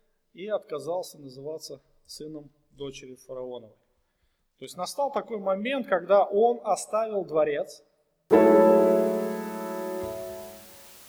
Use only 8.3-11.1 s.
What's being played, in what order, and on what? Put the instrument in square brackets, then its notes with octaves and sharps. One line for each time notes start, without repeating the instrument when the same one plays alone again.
[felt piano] F#3 G#3 A3 E4 A4 C#5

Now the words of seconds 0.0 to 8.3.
и отказался называться сыном дочери фараоновой. То есть настал такой момент, когда он оставил дворец,